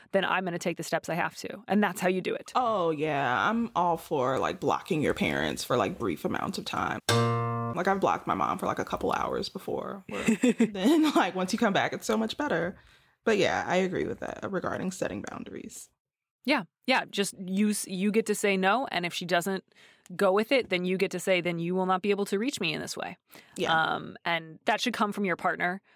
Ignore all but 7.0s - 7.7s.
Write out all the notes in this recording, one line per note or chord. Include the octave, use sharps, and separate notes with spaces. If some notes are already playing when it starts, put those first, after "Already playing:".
A#2